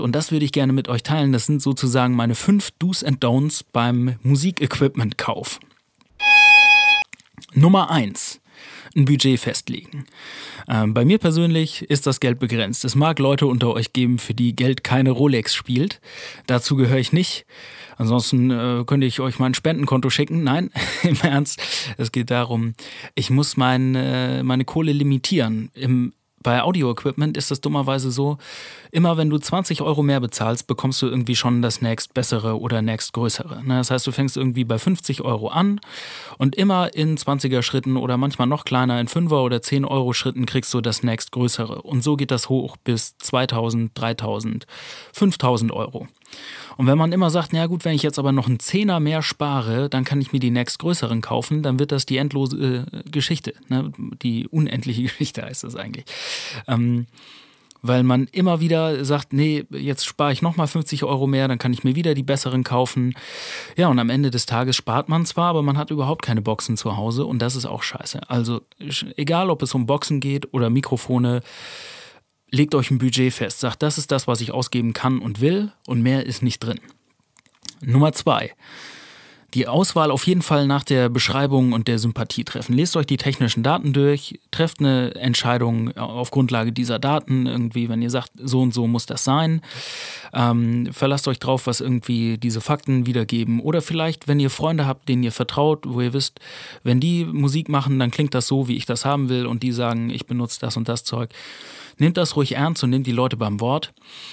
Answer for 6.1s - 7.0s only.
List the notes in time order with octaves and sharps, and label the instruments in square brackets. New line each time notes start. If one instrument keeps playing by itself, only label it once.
[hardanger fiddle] G#5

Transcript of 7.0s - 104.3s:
Nummer eins ein Budget festlegen. Ähm, bei mir persönlich ist das Geld begrenzt. Es mag Leute unter euch geben, für die Geld keine Rolex spielt. Dazu gehöre ich nicht. Ansonsten äh, könnte ich euch mein Spendenkonto schicken. Nein, im Ernst. Es geht darum, ich muss mein, äh, meine Kohle limitieren. Im bei Audio-Equipment ist das dummerweise so, immer wenn du 20 Euro mehr bezahlst, bekommst du irgendwie schon das nächst bessere oder nächst größere. Ne? Das heißt, du fängst irgendwie bei 50 Euro an und immer in 20er Schritten oder manchmal noch kleiner in 5er oder 10 Euro Schritten kriegst du das nächst größere. Und so geht das hoch bis 2000, 3000, 5000 Euro. Und wenn man immer sagt, na gut, wenn ich jetzt aber noch einen Zehner mehr spare, dann kann ich mir die nächstgrößeren kaufen, dann wird das die endlose äh, Geschichte. Ne? Die unendliche Geschichte heißt das eigentlich. Ähm, weil man immer wieder sagt, nee, jetzt spare ich nochmal 50 Euro mehr, dann kann ich mir wieder die besseren kaufen. Ja, und am Ende des Tages spart man zwar, aber man hat überhaupt keine Boxen zu Hause und das ist auch scheiße. Also egal, ob es um Boxen geht oder Mikrofone, legt euch ein Budget fest, sagt, das ist das, was ich ausgeben kann und will und mehr ist nicht drin. Nummer zwei. Die Auswahl auf jeden Fall nach der Beschreibung und der Sympathie treffen. Lest euch die technischen Daten durch, trefft eine Entscheidung auf Grundlage dieser Daten, irgendwie, wenn ihr sagt, so und so muss das sein. Ähm, verlasst euch drauf, was irgendwie diese Fakten wiedergeben. Oder vielleicht, wenn ihr Freunde habt, denen ihr vertraut, wo ihr wisst, wenn die Musik machen, dann klingt das so, wie ich das haben will und die sagen, ich benutze das und das Zeug nehmt das ruhig ernst und nehmt die Leute beim Wort,